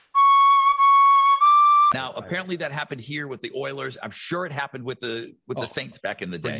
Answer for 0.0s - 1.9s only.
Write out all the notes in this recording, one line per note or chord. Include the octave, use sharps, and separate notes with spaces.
C#6
C#6
D6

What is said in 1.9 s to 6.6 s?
Now, right. apparently that happened here with the Oilers. I'm sure it happened with the with oh, the Saints back in the day.